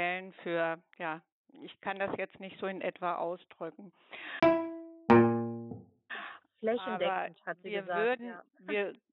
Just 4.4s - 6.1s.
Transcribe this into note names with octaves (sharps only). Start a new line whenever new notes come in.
E4
A#2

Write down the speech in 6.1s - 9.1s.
Flächendeckend hat sie wir gesagt. Würden, ja. Wir